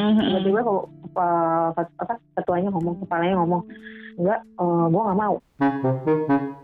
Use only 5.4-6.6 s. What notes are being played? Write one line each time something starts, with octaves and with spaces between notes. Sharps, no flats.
C#3
C3
D#3
C#3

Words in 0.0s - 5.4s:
Tiba-tiba kalau uh, apa ketuanya ngomong, kepalanya ngomong enggak, uh, gue nggak mau.